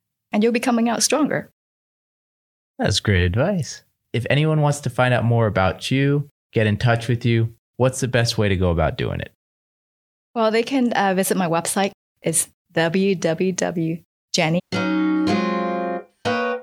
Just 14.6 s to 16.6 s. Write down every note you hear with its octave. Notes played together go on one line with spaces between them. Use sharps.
F#3 C#4 D#4
F#3 G#3 C4 F4
A#3 B4 C#5 D#5 G5